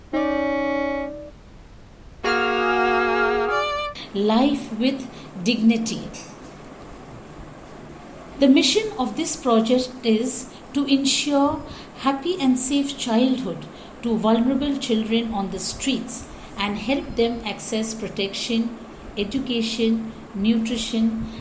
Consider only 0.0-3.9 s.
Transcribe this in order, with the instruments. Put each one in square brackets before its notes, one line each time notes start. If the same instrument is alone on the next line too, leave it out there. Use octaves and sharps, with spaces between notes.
[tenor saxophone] C#4 [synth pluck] D#4 D5
[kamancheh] A#3 [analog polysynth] F#4 G#4 F6
[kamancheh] D5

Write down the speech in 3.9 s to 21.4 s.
life with dignity. The mission of this project is to ensure happy and safe childhood to vulnerable children on the streets and help them access protection, education, nutrition,